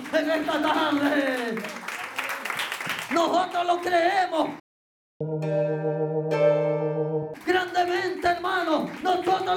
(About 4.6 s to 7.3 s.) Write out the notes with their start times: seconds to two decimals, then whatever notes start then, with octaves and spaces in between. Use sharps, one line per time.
5.21 D#3
5.42 G3
6.31 A4 C5 D5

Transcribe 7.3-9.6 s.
grandemente, hermano. Nosotros